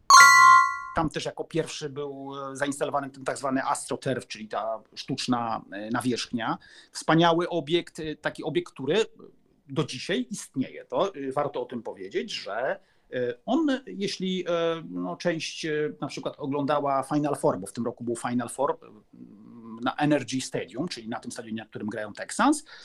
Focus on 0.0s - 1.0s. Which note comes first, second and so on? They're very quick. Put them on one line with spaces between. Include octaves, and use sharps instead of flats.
C#6 C6 F6 B6